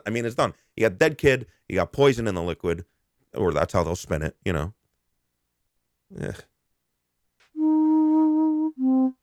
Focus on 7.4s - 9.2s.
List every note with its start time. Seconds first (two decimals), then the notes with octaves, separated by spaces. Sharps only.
7.56 D#4
8.78 C4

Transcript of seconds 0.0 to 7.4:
I mean, it's done. You got dead kid, you got poison in the liquid, or that's how they'll spin it, you know. Yeah.